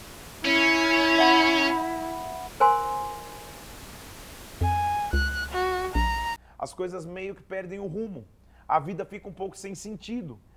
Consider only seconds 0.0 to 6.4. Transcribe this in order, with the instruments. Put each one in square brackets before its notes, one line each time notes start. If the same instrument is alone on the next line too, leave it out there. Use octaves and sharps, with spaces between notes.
[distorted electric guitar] C#4 [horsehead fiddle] E4
[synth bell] E5 F#5 B5
[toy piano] A#4 C5 G#5 C6
[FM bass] F2 [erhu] G#5
[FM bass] C#2 [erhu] F#6
[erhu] F#4
[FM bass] A#1 [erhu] A#5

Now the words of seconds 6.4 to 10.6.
as coisas meio que perdem o rumo, a vida fica um pouco sem sentido.